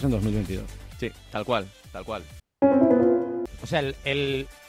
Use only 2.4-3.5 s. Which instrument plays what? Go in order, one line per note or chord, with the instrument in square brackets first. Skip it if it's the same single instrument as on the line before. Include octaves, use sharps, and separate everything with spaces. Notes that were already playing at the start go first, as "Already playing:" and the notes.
[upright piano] C#4
C4
E4
B3
F4